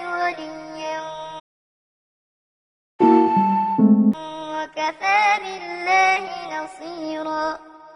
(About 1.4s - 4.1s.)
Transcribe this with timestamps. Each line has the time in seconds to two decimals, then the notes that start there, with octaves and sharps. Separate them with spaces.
3.00 A#3 E4 F#4 A5
3.37 G3
3.78 G#3 A3 C4